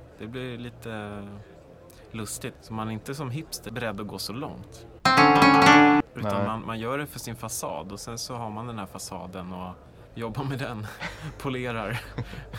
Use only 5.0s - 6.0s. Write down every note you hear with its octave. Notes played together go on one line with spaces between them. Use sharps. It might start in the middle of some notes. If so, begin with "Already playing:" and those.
C4
D3 C#4
G3
C#4
D3
C#4 D4
D3